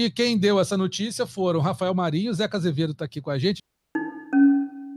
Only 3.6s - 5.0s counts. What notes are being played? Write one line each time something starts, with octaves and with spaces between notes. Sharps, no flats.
D#4
C#4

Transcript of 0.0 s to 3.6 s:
E quem deu essa notícia foram Rafael Marinho, Zeca Azevedo está aqui com a gente.